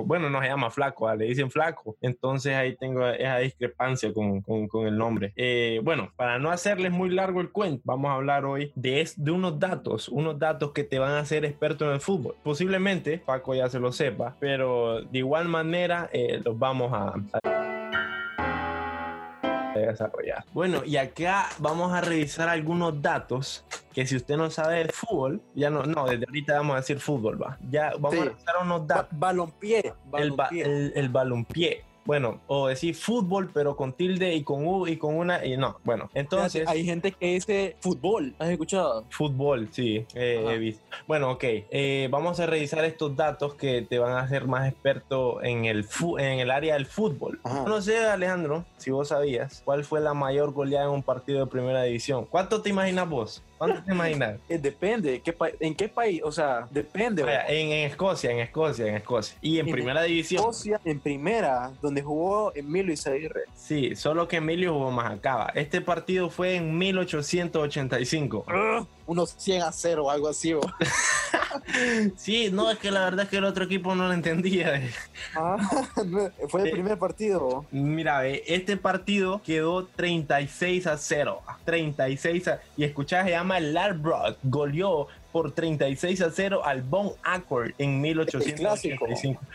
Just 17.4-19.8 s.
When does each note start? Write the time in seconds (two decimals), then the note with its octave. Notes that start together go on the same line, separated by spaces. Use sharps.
17.44 A3 F#4 E5
17.92 F6 G6 A6 A#6 C#7 F#7
18.38 E2 C4
19.43 C4 E4 G7